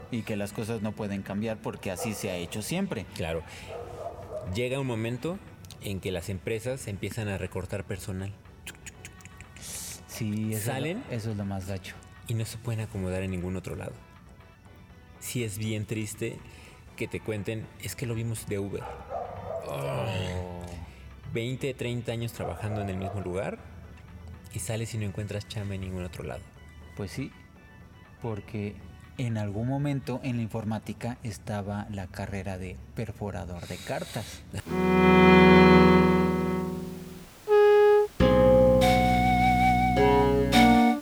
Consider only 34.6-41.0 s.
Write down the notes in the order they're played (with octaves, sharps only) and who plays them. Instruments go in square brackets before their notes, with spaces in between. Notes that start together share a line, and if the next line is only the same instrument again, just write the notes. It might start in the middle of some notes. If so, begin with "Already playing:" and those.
[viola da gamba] E2 F#3
[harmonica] G#4
[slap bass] B1 A2 [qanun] C4 G#4
[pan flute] F#5
[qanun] C#3 [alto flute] G#4
[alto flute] A#3 [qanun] D4 [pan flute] F#5